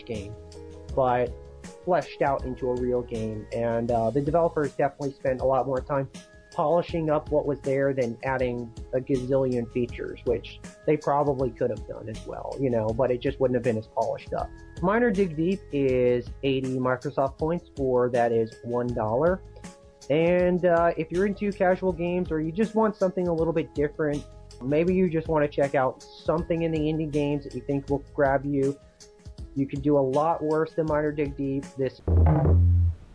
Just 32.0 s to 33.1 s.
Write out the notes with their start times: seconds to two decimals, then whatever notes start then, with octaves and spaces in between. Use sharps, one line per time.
32.08 F2
32.17 E2
32.26 D#3
32.36 D3
32.45 F2